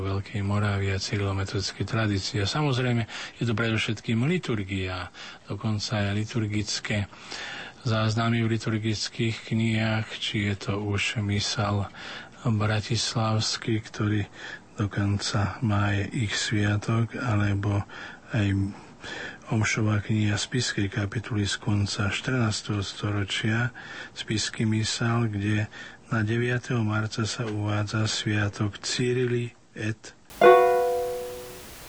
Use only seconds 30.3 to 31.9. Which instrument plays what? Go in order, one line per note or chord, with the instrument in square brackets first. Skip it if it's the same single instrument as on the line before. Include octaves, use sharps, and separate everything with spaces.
[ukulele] F#4 B4 F5